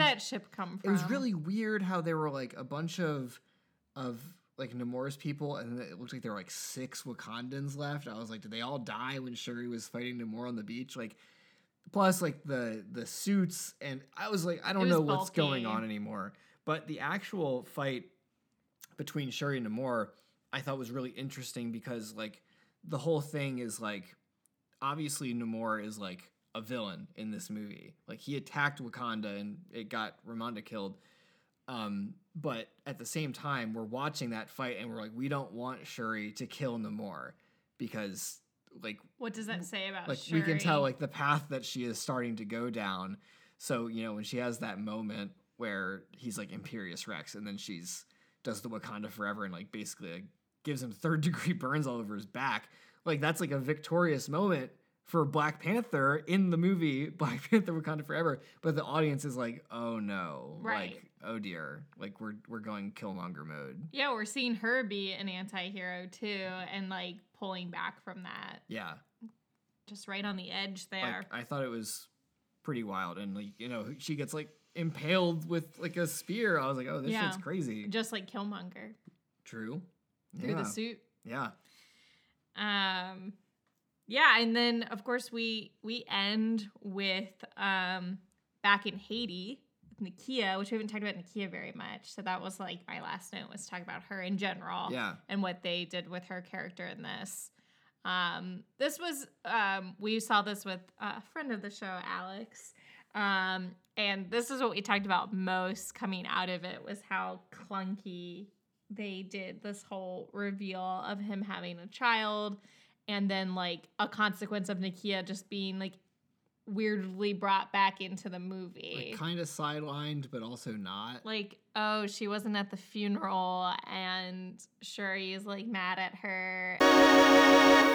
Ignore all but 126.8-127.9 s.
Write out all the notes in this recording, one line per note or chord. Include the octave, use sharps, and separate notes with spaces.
C#4 D#4 F#4 A#4 C#5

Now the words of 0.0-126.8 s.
that ship come from? it was really weird how there were like a bunch of of like Namor's people, and it looked like there were like six Wakandans left. I was like, did they all die when Shuri was fighting Namor on the beach? Like, plus like the the suits, and I was like, I don't know what's going on anymore. But the actual fight between Shuri and Namor, I thought was really interesting because like the whole thing is like obviously Namor is like a villain in this movie. Like he attacked Wakanda and it got Ramonda killed. Um, but at the same time, we're watching that fight and we're like, we don't want Shuri to kill Namor because like What does that say about like Shuri? we can tell like the path that she is starting to go down. So you know when she has that moment where he's like Imperious Rex, and then she's does the Wakanda Forever and like basically like, gives him third degree burns all over his back. Like that's like a victorious moment for Black Panther in the movie Black Panther Wakanda Forever. But the audience is like, oh no, Right. like oh dear, like we're we're going Killmonger mode. Yeah, we're seeing her be an anti-hero too, and like pulling back from that, Yeah, just right on the edge there. Like, I thought it was pretty wild, and like you know, she gets like impaled with like a spear. I was like, oh, this Yeah. shit's crazy. just like Killmonger True. Through yeah. the suit. Yeah. Um, yeah, and then of course we we end with um back in Haiti with Nakia, which we haven't talked about Nakia very much. So that was like my last note was talk about her in general. Yeah. and what they did with her character in this. Um, this was um, we saw this with a friend of the show, Alex, um, and this is what we talked about most coming out of it was how clunky they did this whole reveal of him having a child, and then like a consequence of Nakia just being like weirdly brought back into the movie Like kind of sidelined, but also not. like, oh, she wasn't at the funeral, and Shuri is like mad at her,